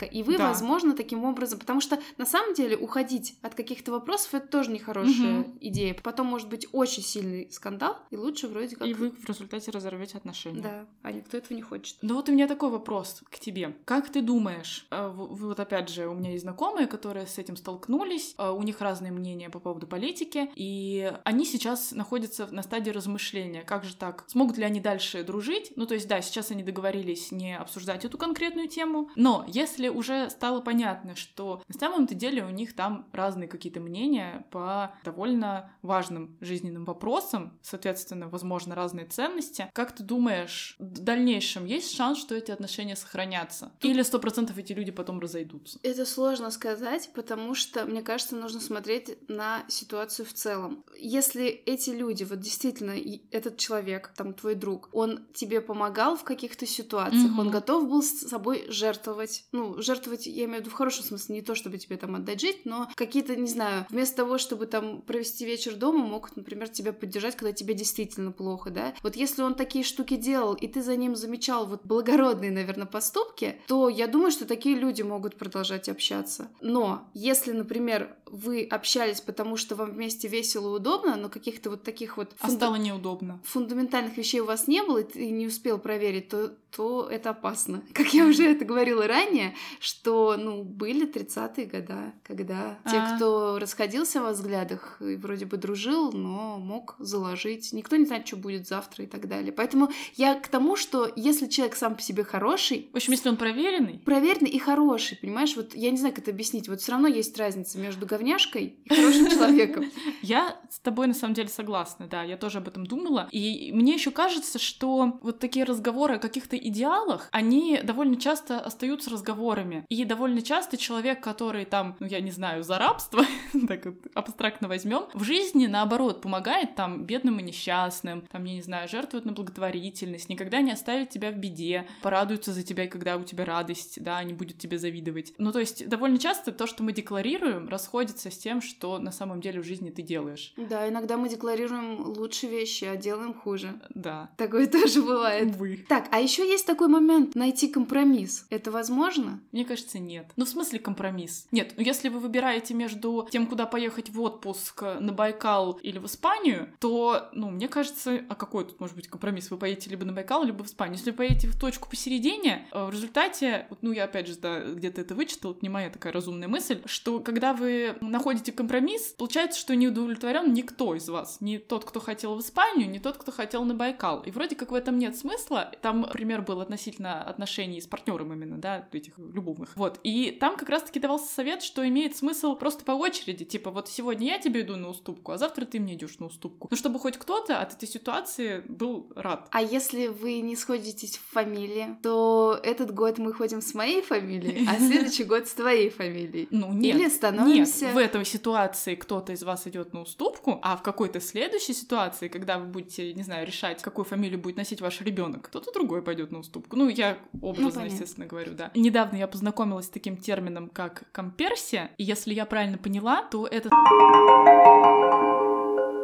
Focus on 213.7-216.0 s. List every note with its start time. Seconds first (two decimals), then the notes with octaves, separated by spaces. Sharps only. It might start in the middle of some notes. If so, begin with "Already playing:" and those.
213.72 D4 A#5 D6
213.86 G#5 C6
213.91 G#4
214.00 G5 A#5
214.09 D4 G#5 C6
214.28 C5 G5 A#5
214.46 D4 F5 G#5
214.65 G#4 G5 A#5
214.84 D4 G#5 C6
215.02 C5
215.12 G#5 C6
215.21 D4
215.40 G#4
215.59 D4
215.78 C5